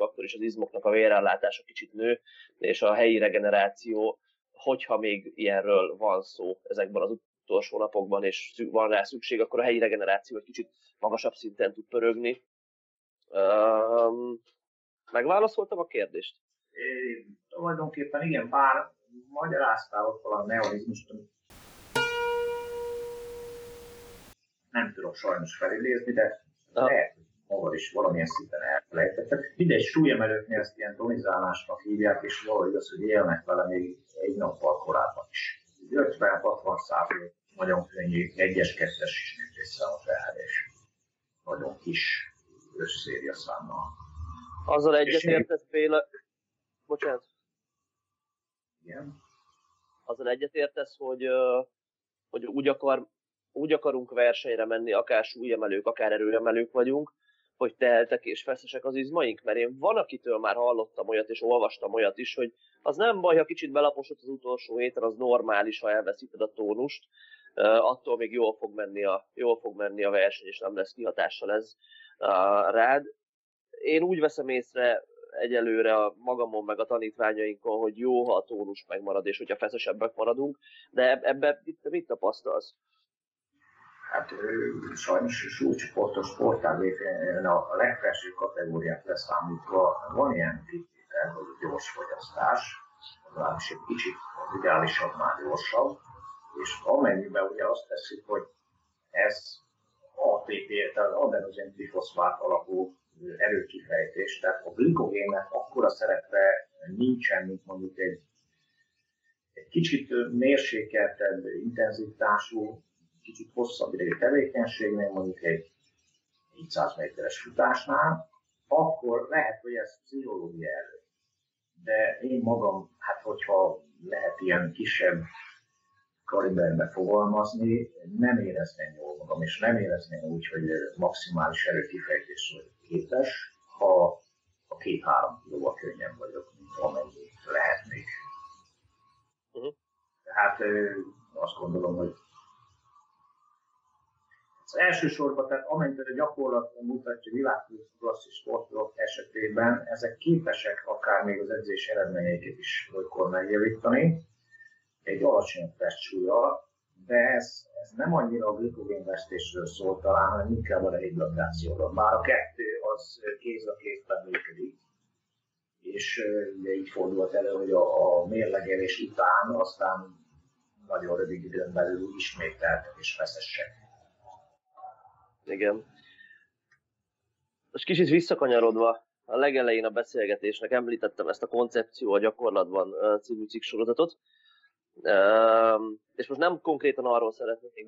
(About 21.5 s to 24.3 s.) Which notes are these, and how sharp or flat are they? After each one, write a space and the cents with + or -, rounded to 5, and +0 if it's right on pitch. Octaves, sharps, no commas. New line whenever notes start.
A#4 +40